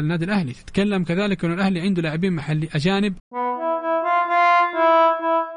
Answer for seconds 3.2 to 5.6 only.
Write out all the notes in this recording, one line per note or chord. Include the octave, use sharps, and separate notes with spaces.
B3
E4
E4
F4
F4
E4
E4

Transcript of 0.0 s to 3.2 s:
للنادي الأهلي. تتكلم كذلك إنه الأهلي عنده لاعبين محلي أجانب.